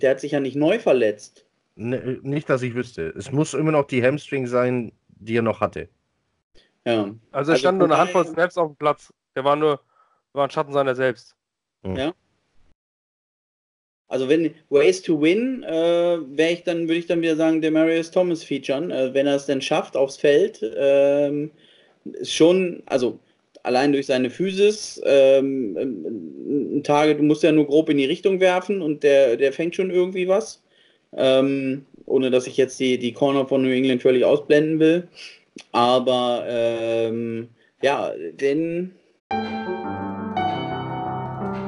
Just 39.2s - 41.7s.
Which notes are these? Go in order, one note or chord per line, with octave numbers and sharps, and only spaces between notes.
A3 G5
A3
F#3
G2
G2
A3
E3 F#5
C3
C2
C3
C2
C2
G3